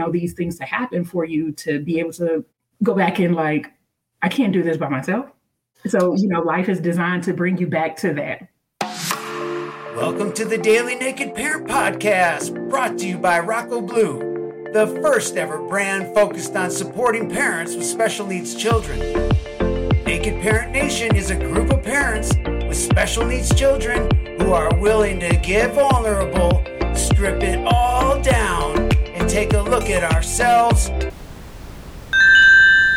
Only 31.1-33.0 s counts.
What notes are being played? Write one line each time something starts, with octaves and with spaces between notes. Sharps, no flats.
G6
A6
G6
F#7
G6